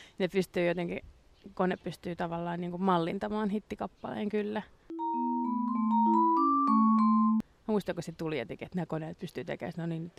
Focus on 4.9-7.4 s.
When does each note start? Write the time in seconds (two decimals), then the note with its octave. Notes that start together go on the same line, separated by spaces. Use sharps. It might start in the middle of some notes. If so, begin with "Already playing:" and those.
Already playing: E4
4.99 A#5
5.14 B3
5.44 A3 B5
5.68 C6
5.76 A3
5.91 A#5
6.06 E4
6.14 B5
6.37 C#4 D6
6.67 A3 C#6
6.98 A3 C6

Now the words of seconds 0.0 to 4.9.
ne pystyy jotenkin, kone pystyy tavallaan niin kuin mallintamaan hittikappaleen kyllä.